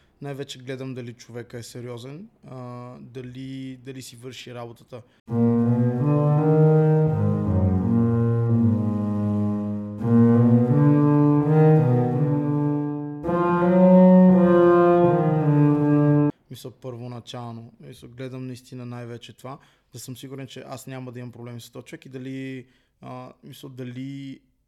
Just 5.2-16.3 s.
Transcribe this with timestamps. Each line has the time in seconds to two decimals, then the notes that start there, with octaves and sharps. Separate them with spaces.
5.29 A#2
5.66 B2
6.02 D3
6.38 D#3
7.10 G#2
7.46 F#2
7.82 A#2
8.55 G#2
10.00 A#2
10.35 B2
10.72 D3
11.45 D#3
11.81 B2
12.17 D3
13.25 F3
13.61 F#3
14.34 F3
15.07 D#3
15.42 D3
15.79 D3